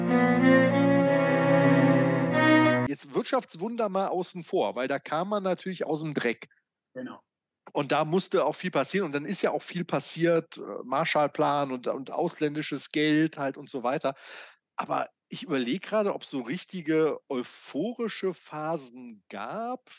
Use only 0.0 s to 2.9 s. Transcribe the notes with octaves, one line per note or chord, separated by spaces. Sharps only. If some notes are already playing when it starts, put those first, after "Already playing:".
Already playing: A#2 F3
B3
C4
C#4
C3 E3
B2 D#4